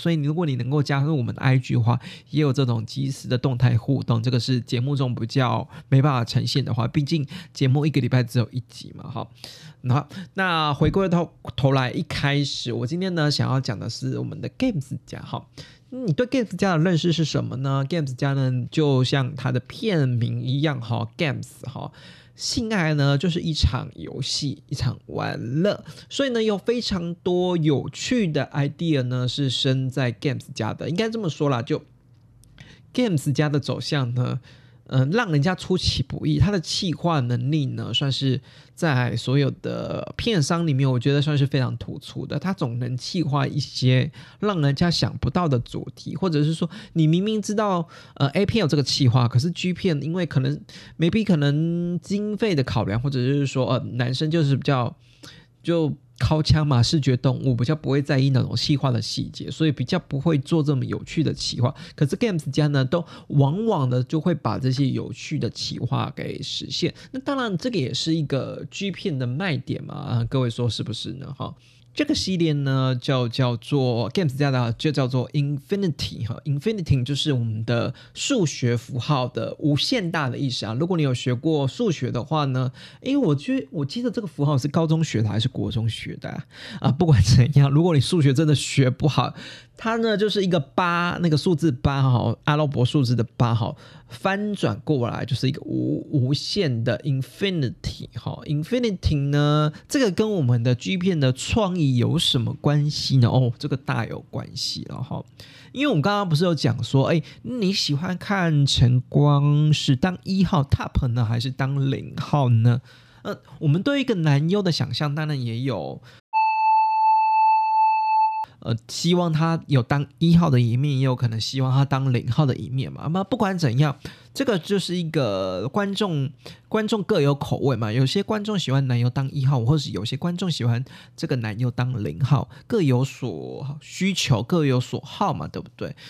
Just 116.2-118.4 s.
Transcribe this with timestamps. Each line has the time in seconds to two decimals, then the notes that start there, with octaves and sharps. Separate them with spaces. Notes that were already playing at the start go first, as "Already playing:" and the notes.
116.33 A5